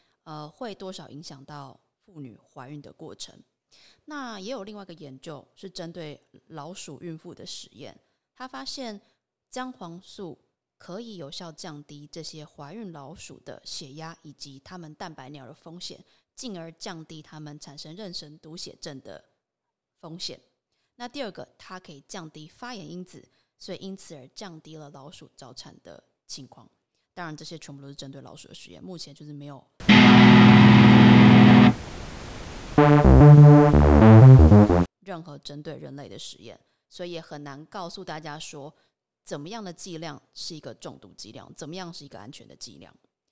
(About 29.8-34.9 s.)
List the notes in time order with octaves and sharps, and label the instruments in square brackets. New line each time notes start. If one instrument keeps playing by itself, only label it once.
[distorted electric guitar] G#2 B2
[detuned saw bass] D3
C2
D3
D3
D2
A2
C3
D#2
G#2
F2